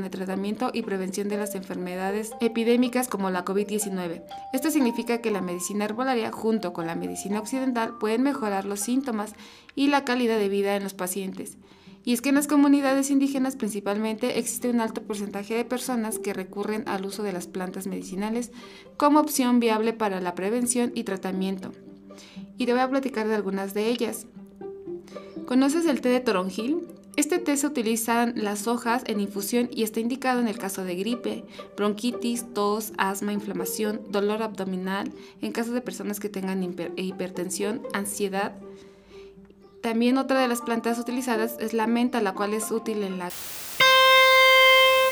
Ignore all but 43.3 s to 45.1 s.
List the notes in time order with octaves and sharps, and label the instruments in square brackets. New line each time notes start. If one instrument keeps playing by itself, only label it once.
[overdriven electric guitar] C5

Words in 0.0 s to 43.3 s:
el tratamiento y prevención de las enfermedades epidémicas como la COVID-19. Esto significa que la medicina herbolaria junto con la medicina occidental pueden mejorar los síntomas y la calidad de vida en los pacientes. Y es que en las comunidades indígenas principalmente existe un alto porcentaje de personas que recurren al uso de las plantas medicinales como opción viable para la prevención y tratamiento. Y te voy a platicar de algunas de ellas. ¿Conoces el té de toronjil? Este té se utilizan las hojas en infusión y está indicado en el caso de gripe, bronquitis, tos, asma, inflamación, dolor abdominal, en caso de personas que tengan hipertensión, ansiedad, también otra de las plantas utilizadas es la menta, la cual es útil en la